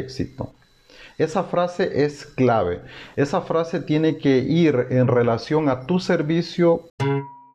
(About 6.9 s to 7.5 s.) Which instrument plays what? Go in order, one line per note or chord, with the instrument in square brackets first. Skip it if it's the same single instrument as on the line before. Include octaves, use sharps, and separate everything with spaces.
[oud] C#3